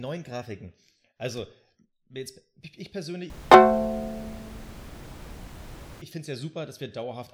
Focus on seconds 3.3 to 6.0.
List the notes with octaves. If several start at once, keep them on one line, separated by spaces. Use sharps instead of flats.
A3 F#4 C5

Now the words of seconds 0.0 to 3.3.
neuen Grafiken. Also, jetzt, ich persönlich,